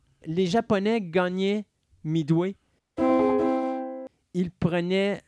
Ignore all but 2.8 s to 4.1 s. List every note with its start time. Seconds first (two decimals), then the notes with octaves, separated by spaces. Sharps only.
2.98 C4 E4
3.09 E4
3.19 G#4
3.29 G#4
3.39 C4 E4